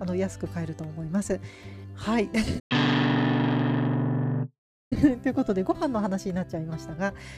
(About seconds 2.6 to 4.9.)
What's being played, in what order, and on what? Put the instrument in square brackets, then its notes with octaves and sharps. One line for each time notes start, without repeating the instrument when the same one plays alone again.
[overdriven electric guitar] B2 D3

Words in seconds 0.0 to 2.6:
あの安く買えると思います。はい。